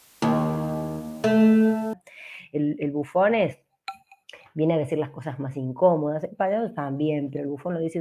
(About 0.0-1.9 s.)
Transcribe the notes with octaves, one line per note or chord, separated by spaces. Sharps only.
D#2
A3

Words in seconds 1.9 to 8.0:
El, bufón es, viene a decir las cosas más incómodas, el payaso también, pero el bufón lo dice